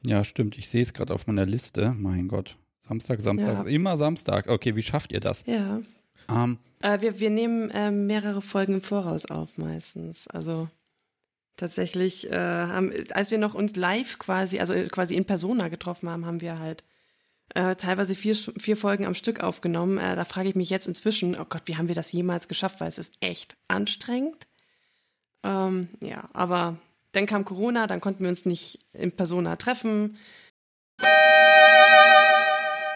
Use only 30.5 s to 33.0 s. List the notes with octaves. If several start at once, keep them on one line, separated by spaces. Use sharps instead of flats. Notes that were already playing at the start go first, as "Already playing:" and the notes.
D#5 G5